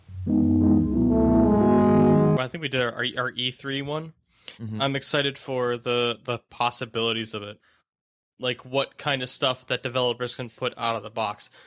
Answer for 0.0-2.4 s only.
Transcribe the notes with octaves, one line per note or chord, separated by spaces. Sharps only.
F#2
E3 G#3 B3 D#4
F#2
E3 G#3 B3 D#4
C#2
B2 F#3 B3 E4
C#2 A3
B2 F#3 B3 E4
G#2 G#3
D#3 F#3 B3 F#4
G#2
D#3 F#3 B3 F#4
D#3